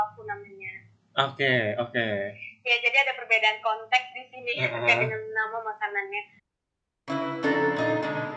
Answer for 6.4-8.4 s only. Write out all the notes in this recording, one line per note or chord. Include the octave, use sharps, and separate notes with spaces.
C#3 E4 B4
F2 C#3 D4 F4 A4 A#5
A#2 D#4 F4
B2 D3 G#3